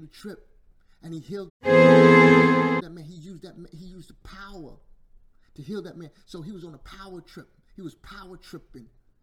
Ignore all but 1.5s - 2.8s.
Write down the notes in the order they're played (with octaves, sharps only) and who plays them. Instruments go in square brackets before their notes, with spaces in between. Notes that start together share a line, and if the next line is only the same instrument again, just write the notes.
[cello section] E3 B3 C4 G#4 A4 C5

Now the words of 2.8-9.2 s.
that man. He used that man. he used the power to heal that man. So he was on a power trip. He was power tripping.